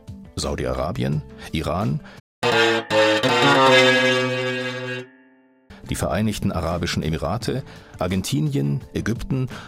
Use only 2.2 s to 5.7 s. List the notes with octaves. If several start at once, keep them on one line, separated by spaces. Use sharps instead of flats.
A#2
A2
G#2
B2
A#2
C#3
C3
B2